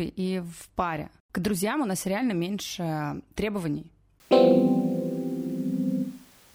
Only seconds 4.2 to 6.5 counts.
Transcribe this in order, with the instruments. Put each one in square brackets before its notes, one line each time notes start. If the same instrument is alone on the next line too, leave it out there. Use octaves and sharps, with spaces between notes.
[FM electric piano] E3 F3 G3 B3 C4